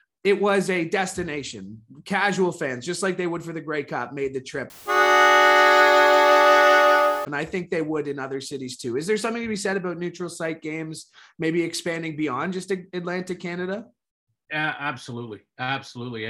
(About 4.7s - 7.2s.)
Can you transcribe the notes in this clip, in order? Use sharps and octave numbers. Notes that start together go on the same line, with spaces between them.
D4 F#4 G#4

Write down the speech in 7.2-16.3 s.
And I think they would in other cities too. Is there something to be said about neutral site games, maybe expanding beyond just Atlantic Canada? Yeah, absolutely, absolutely.